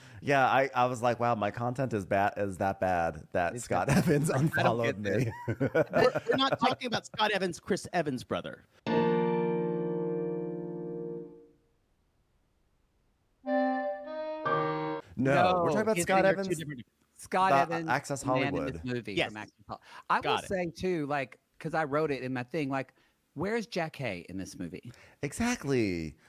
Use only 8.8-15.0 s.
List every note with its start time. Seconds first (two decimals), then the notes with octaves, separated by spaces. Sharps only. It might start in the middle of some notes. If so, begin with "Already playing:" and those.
8.86 D#3 F3 A#3 D4
13.46 C4 D5
14.07 D#4
14.45 D#3 A#4 C#5 D6 G6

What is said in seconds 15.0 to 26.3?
no, No, we're talking about his Scott name are two Evans. different- Scott The Evans, Access man in Hollywood. this movie Yes. from Access Hol- I will Got it. say too, like, because I wrote it in my thing, like, where's Jackée in this movie? Exactly.